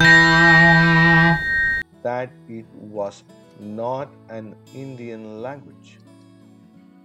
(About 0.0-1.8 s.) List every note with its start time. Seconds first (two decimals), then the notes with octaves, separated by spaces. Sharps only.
0.01 E3 G6 A#6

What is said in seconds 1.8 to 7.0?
that it was not an Indian language.